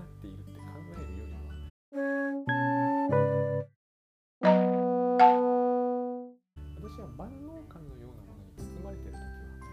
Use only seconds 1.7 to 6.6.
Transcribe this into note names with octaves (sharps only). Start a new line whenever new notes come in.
C#4 C#5
B2 C#4 A5 G#6
G#2 C#3 B4 D5
F#3 B3 D#5 A#5
F#5 A5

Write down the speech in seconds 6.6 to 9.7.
私は万能感のようなものに包まれてる時は